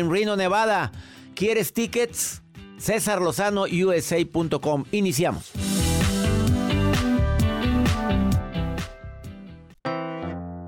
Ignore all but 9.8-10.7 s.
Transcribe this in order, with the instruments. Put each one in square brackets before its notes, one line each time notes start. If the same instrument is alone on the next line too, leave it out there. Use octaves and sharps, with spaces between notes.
[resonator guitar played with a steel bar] E3 [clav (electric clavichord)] C4
[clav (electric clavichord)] F2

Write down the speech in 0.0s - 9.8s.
en Reno, Nevada. ¿Quieres tickets? César Lozano, USA.com. Iniciamos.